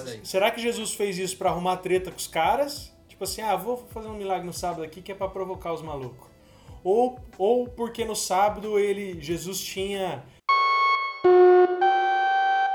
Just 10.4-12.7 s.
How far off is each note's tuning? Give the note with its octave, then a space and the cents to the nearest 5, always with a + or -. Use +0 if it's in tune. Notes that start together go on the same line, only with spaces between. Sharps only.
C#6 -15
F#4 -40
G5 -15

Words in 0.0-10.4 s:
será que Jesus fez isso para arrumar treta com os caras? Tipo assim, ah, vou fazer um milagre no sábado aqui que é para provocar os malucos. Ou, ou porque no sábado ele, Jesus tinha